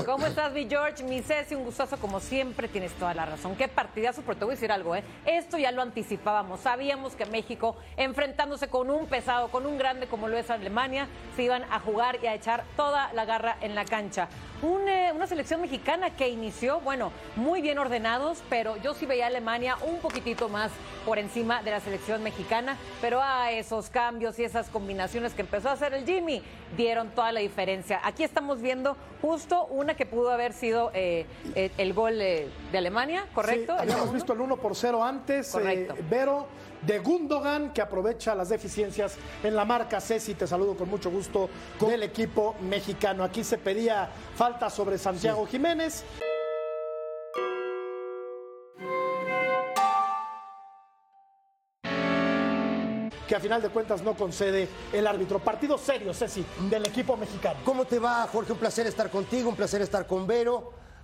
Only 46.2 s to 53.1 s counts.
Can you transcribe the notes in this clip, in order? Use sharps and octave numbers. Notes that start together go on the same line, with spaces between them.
A#4 D#5
F#4 B4 D6
F#3 C5
C5 F#5
G5 A5 D6
F2 C3 A3 C#4 D4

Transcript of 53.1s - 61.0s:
que a final de cuentas no concede el árbitro. Partido serio, Ceci, del equipo mexicano. ¿Cómo te va, Jorge? Un placer estar contigo, un placer estar con Vero.